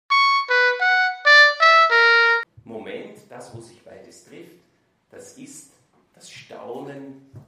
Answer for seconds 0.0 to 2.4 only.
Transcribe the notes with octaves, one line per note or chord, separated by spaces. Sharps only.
C#6
B4
F#5
D5
E5
A#4